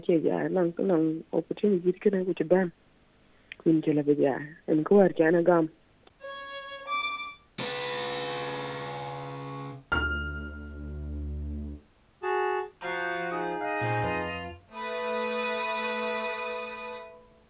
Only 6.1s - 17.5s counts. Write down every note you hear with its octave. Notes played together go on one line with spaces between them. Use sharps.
C#5
D6
C#3 B4
D2 F6
F#4 G#4 A5
F3 F#4 F5 A#5
D#4 G#4 D#6
D#5 F5 F#6
A#2 C4 C#4
F2 F4 B4 A5
A3 B4 D#6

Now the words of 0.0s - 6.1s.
che ja nang nang opportunity ki na kun la en ko gam.